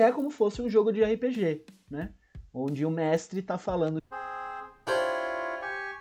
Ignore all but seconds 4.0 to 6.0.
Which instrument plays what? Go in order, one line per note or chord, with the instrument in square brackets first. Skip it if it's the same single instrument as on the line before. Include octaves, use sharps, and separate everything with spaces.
[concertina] C4 G#4 C5
[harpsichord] D4 G4 C5 [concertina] E4 F4 C#5
[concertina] G4 G#5 C#6